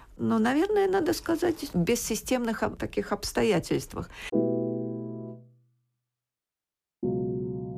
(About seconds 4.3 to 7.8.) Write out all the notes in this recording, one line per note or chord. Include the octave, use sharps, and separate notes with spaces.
B2 A3 E4 G4 B4
C#2 B2 F#3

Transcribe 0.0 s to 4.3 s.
но, наверное, надо сказать, в бессистемных таких обстоятельствах,